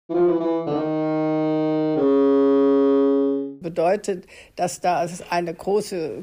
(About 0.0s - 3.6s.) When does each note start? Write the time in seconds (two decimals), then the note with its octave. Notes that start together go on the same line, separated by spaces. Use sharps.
0.09 E3
0.14 F3
0.27 E3
0.40 E3
0.66 D3
0.75 D#3
1.96 C#3